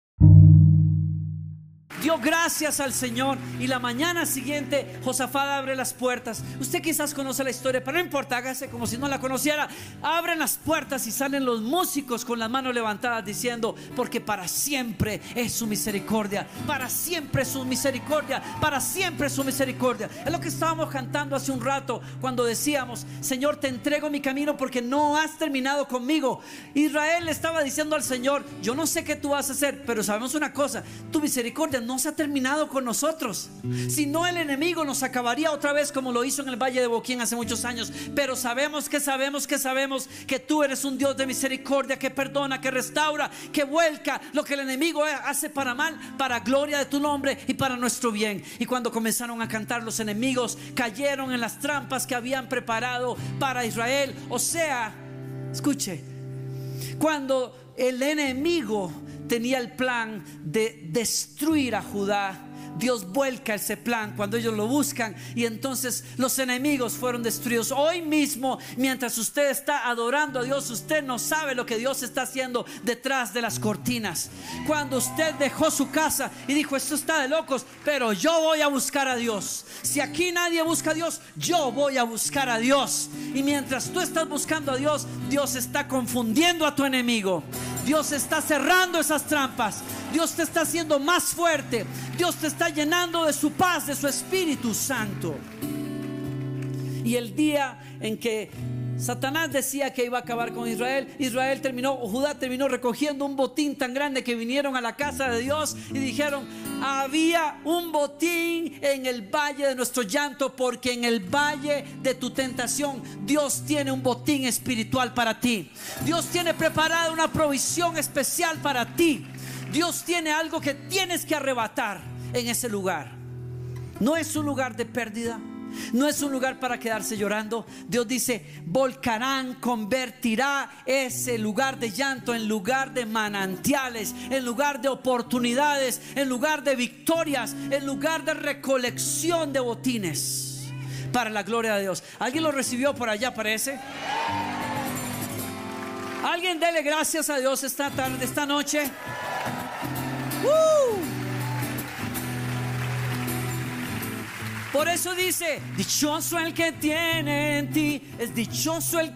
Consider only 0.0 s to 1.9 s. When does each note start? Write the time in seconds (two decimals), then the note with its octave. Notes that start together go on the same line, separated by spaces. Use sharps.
0.21 G2 D#3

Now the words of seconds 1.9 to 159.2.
dio gracias al Señor. Y la mañana siguiente, Josafat abre las puertas. Usted quizás conoce la historia, pero no importa, hágase como si no la conociera. Abren las puertas y salen los músicos con las manos levantadas diciendo, porque para siempre es su misericordia. Para siempre es su misericordia. Para siempre es su misericordia. Es lo que estábamos cantando hace un rato cuando decíamos, Señor, te entrego mi camino porque no has terminado conmigo. Israel estaba diciendo al Señor, yo no sé qué tú vas a hacer, pero sabemos una cosa tu misericordia no se ha terminado con nosotros. Si no, el enemigo nos acabaría otra vez como lo hizo en el Valle de Boquín hace muchos años. Pero sabemos que sabemos que sabemos que tú eres un Dios de misericordia, que perdona, que restaura, que vuelca lo que el enemigo hace para mal, para gloria de tu nombre y para nuestro bien. Y cuando comenzaron a cantar, los enemigos cayeron en las trampas que habían preparado para Israel. O sea, escuche, cuando el enemigo tenía el plan de destruir a Judá Dios vuelca ese plan cuando ellos lo buscan y entonces los enemigos fueron destruidos. Hoy mismo, mientras usted está adorando a Dios, usted no sabe lo que Dios está haciendo detrás de las cortinas. Cuando usted dejó su casa y dijo, esto está de locos, pero yo voy a buscar a Dios. Si aquí nadie busca a Dios, yo voy a buscar a Dios. Y mientras tú estás buscando a Dios, Dios está confundiendo a tu enemigo. Dios está cerrando esas trampas. Dios te está haciendo más fuerte. Dios te está llenando de su paz, de su Espíritu Santo. Y el día en que Satanás decía que iba a acabar con Israel. Israel terminó, Judá terminó recogiendo un botín tan grande que vinieron a la casa de Dios y dijeron, había un botín en el valle de nuestro llanto porque en el valle de tu tentación Dios tiene un botín espiritual para ti. Dios tiene preparada una provisión especial para ti. Dios tiene algo que tienes que arrebatar en ese lugar. No es un lugar de pérdida. No es un lugar para quedarse llorando. Dios dice, volcarán, convertirá ese lugar de llanto en lugar de manantiales, en lugar de oportunidades, en lugar de victorias, en lugar de recolección de botines para la gloria de Dios. ¿Alguien lo recibió por allá, parece? ¿Alguien dele gracias a Dios esta tarde, esta noche? Por eso dice, dichoso el que tiene en ti, es dichoso el